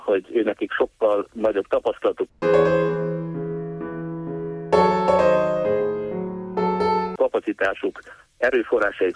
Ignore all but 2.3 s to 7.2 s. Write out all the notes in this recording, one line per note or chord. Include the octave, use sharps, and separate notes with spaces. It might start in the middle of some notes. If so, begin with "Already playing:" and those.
E3 G#4 C5
C#5
G#4 C5
E3
C#3
E3
C#3
F#3 A4 C#5
C#5
D#3 C5 D#5
A2 G#4 C5
F#3
F#3 A4
A4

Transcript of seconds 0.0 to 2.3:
hogy ő nekik sokkal nagyobb tapasztalatuk,